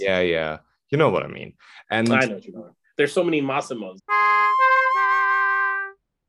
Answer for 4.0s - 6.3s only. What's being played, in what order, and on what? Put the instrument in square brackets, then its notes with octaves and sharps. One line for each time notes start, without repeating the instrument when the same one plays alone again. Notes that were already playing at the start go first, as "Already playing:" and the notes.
[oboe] G#4 [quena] C6
[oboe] C5
G4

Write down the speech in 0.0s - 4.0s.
Yeah, yeah. You know what I mean. And I know what you know. There's so many Massimos.